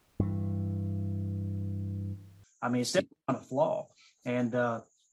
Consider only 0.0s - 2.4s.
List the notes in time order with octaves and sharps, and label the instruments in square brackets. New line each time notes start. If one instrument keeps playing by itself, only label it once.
[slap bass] G2 E3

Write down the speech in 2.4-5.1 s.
I mean, it's definitely not a flaw. And uh,